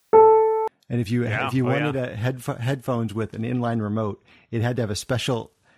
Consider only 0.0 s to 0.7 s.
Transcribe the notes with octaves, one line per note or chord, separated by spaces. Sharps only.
A4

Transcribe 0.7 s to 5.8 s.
And if you yeah. if you oh, wanted yeah. a headf- headphones with an inline remote, it had to have a special